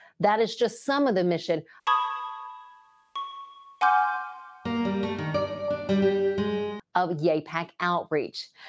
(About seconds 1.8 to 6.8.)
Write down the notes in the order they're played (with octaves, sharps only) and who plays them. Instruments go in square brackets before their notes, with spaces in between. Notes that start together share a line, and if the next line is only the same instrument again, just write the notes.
[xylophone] A5 B5 C#6 D#6 G#6
C#6
F#5 G#5 C6 D6 F6 G6
[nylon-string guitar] A#3
G3
A3
D#3
D5
D4
G3
G4
G#3